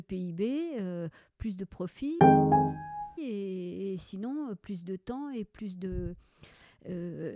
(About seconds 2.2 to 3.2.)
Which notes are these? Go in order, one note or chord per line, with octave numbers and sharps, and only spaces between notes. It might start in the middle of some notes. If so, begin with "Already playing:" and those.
F2 D#3 G#3 G5
G#5